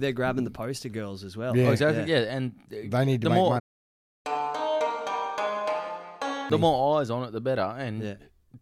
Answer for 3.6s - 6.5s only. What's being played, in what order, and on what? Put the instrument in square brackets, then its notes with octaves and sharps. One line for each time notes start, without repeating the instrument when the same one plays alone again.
[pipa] D3
D#4
A#3
G3
G#3
F3
C#4